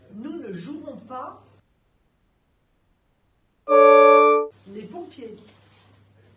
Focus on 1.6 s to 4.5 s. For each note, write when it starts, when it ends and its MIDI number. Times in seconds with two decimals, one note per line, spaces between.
3.70 4.41 62
3.70 4.41 69
3.70 4.18 73
3.70 4.39 86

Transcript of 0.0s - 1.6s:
nous ne jouerons pas